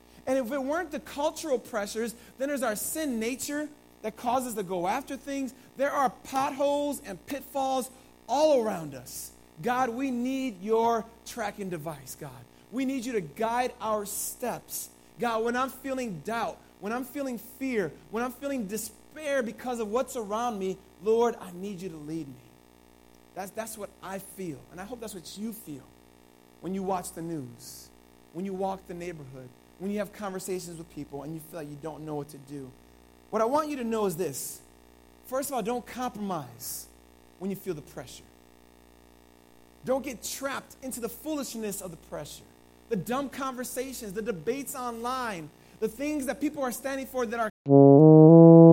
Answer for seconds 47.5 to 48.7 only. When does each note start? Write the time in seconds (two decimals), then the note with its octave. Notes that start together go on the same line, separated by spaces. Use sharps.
47.69 C#3
47.99 D#3
48.29 E3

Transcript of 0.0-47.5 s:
And if it weren't the cultural pressures, then there's our sin nature that causes us to go after things. There are potholes and pitfalls all around us. God, we need your tracking device, God. We need you to guide our steps. God, when I'm feeling doubt, when I'm feeling fear, when I'm feeling despair because of what's around me, Lord, I need you to lead me. That's, that's what I feel. And I hope that's what you feel when you watch the news, when you walk the neighborhood, when you have conversations with people and you feel like you don't know what to do. What I want you to know is this first of all, don't compromise when you feel the pressure. Don't get trapped into the foolishness of the pressure, the dumb conversations, the debates online, the things that people are standing for that are